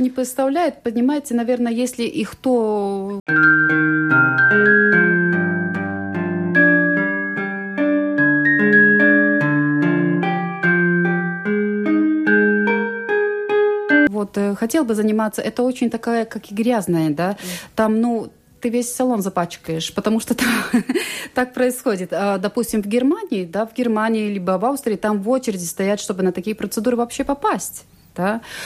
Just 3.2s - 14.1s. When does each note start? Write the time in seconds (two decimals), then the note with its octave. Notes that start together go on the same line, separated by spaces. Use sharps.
3.28 D#3 G6
3.36 F6
3.43 G6
3.69 D#3
4.11 C3 F6
4.38 G6
4.51 G#3
4.66 G#6
4.92 F3 G6
5.33 G2
5.74 G2
6.14 F3
6.55 D4 G#6
6.97 G3
7.37 G3
7.78 D4
8.18 D3 G#6
8.45 A#6
8.59 G#3
8.73 G#6
9.00 D4 G#6
9.41 D3
9.82 F3
10.23 G4
10.63 F3 G6
11.05 G4
11.45 G#3
11.86 D#4
12.27 G#3 G6
12.67 A#4
13.09 G#4
13.49 G#4
13.89 D4 G6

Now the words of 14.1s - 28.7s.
вот, э, хотел бы заниматься, это очень такая, как и грязная, да. Там, ну, ты весь салон запачкаешь, потому что там, так происходит. А, допустим, в Германии, да, в Германии либо в Австрии, там в очереди стоят, чтобы на такие процедуры вообще попасть. Да?